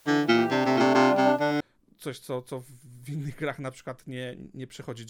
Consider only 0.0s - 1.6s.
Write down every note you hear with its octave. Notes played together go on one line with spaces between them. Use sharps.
D3 E3
E3
A#2
G4
C3 D4
C3 A3
A#2
C3 D4
C3 F4
G3
C3
D4
D3 D4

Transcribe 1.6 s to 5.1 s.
coś, co, co w innych grach na przykład nie, nie przychodzi.